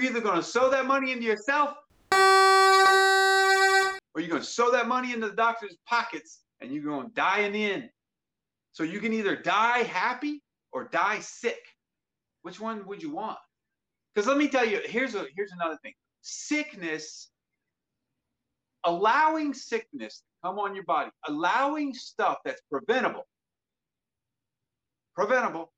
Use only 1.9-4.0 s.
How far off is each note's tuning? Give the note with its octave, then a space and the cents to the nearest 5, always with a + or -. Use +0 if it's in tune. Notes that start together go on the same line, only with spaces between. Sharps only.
G4 -35
G4 -30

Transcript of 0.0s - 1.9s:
either going to sow that money into yourself